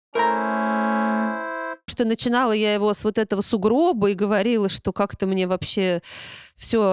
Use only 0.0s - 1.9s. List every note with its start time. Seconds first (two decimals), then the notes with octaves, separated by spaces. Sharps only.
0.15 A3 C#4 E4 A#4 C5 A#5